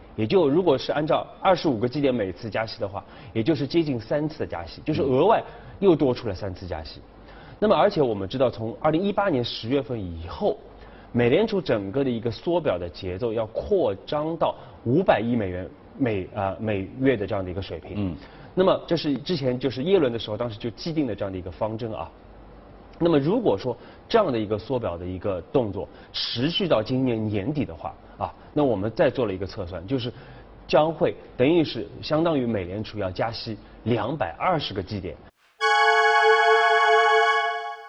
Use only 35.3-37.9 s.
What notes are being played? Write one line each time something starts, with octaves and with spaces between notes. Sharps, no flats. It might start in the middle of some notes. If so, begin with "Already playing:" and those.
A4 F5 G#5 C#6 F#6 G#6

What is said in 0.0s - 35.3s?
也就如果是按照二十五个基点每次加息的话，也就是接近三次的加息，就是额外又多出了三次加息。那么而且我们知道，从二零一八年十月份以后，美联储整个的一个缩表的节奏要扩张到五百亿美元每啊每月的这样的一个水平。嗯。那么这是之前就是耶伦的时候，当时就既定的这样的一个方针啊。那么如果说这样的一个缩表的一个动作持续到今年年底的话啊，那我们再做了一个测算，就是将会等于是相当于美联储要加息两百二十个基点，